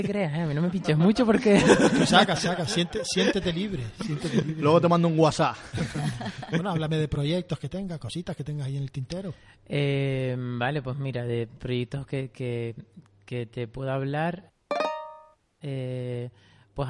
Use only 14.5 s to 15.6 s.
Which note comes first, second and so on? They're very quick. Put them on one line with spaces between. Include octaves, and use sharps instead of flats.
D5 F5 D#5 A#5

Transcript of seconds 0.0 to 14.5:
creas, ¿eh? a mí no me pinches mucho porque... Tú saca, saca, siente, siéntete libre, siéntete libre. Luego te mando un WhatsApp. Bueno, háblame de proyectos que tengas, cositas que tengas ahí en el tintero. Eh, vale, pues mira, de proyectos que, que, que te puedo hablar,